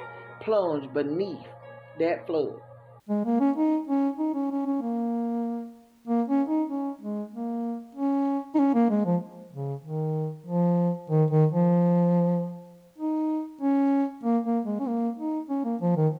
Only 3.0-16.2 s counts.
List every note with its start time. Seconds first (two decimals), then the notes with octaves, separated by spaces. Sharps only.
3.10 G#3
3.25 A#3
3.40 C#4
3.57 D#4
3.88 C#4
4.19 D#4
4.35 C#4
4.51 C#4
4.66 C#4
4.82 A#3
6.08 A#3
6.28 C#4
6.49 D#4
6.70 C#4
7.01 G#3
7.34 A#3
7.95 C#4
8.55 D#4
8.59 C#4
8.75 A#3
8.90 G#3
9.06 F3
9.53 C#3
9.85 D#3
10.47 F3
11.10 D#3
11.31 D#3
11.52 F3
12.98 D#4
13.61 C#4
14.24 A#3
14.45 A#3
14.65 G#3
14.80 C#4
14.87 A#3
15.18 D#4
15.50 C#4
15.65 A#3
15.81 F3
15.97 D#3